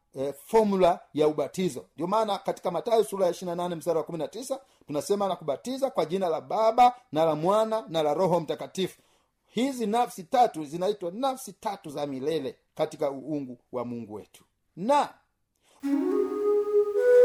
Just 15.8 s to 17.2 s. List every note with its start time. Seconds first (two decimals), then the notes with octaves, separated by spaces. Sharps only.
15.83 C#4
15.93 D#4
16.01 F#4
16.12 G#4
16.95 B4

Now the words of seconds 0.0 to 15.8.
eh, fomula ya ubatizo. Ndio maana katika matayo sura ya 28 mstari wa 19 tunasema na kubatiza kwa jina la baba na la mwana na la roho mtakatifu. Hizi nafsi tatu zinaitwa nafsi tatu za milele katika uungu wa mungu wetu. Na